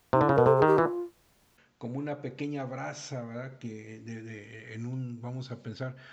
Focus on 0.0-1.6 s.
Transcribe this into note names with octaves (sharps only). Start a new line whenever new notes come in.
C3 D#4
D3
E4
C#3
B2 A#4
C3 A4
G#4
D#3
G4
E3 F4